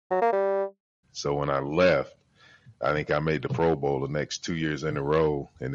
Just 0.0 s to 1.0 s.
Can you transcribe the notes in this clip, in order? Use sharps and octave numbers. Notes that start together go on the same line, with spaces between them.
F#3
A#3
G3